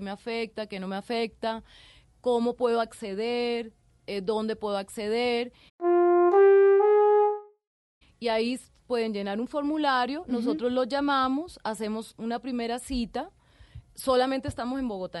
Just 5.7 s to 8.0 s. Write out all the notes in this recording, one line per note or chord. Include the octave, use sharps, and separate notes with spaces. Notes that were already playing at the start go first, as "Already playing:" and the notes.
F4
G4
G#4